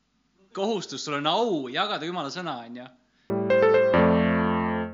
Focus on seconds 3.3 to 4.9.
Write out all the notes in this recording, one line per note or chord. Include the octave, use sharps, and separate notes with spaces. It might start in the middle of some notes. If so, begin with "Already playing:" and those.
Already playing: A2 G3
C5
A4
C5
F2 F3 A3 D5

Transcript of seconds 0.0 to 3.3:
kohustus, sul on au jagada jumala sõna, onju.